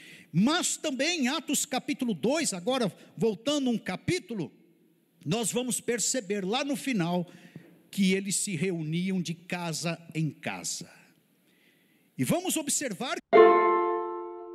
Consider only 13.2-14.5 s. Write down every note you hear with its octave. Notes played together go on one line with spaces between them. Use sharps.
F4 A4 F5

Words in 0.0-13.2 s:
Mas também em Atos capítulo 2, agora voltando um capítulo nós vamos perceber lá no final que eles se reuniam de casa em casa. E vamos observar